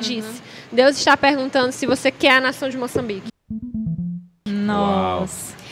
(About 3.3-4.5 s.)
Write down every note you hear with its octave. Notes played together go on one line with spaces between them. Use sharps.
A3
B3
A3
E3
F3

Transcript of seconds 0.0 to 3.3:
disse: Deus está perguntando se você quer a nação de Moçambique.